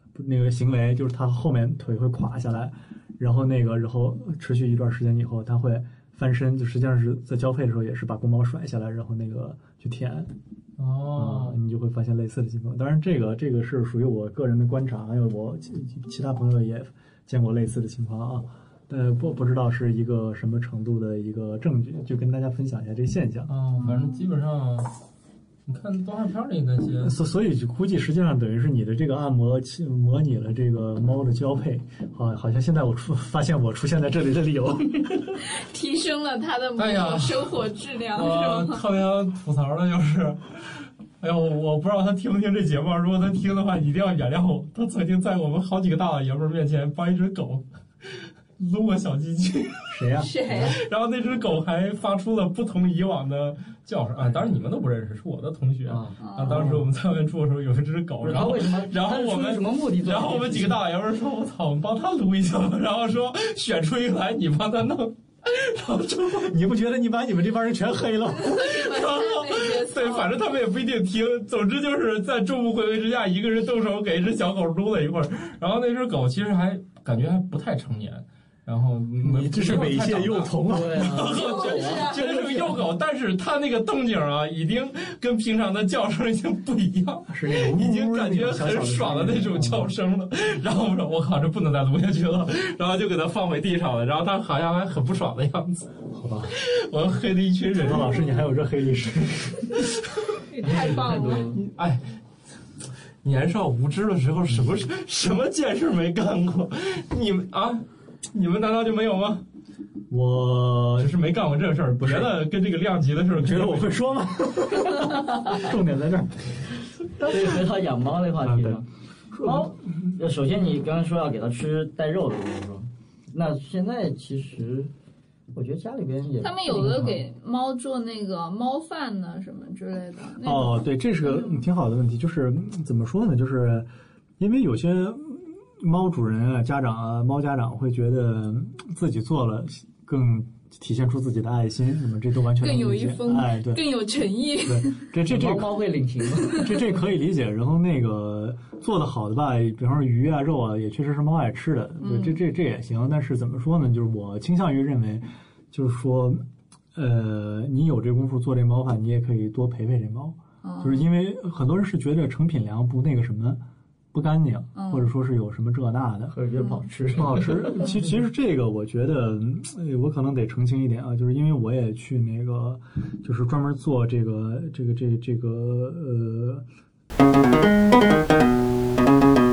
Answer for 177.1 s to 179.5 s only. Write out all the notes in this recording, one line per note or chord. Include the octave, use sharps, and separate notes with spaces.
C#3
C#3
B2
D#3
G#3
B3
G#3
D#3
D#3
B2
B2
C#3
C#3
B2